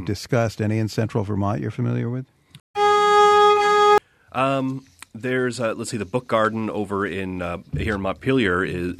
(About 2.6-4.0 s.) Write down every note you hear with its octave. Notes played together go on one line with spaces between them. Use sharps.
G#4
G#4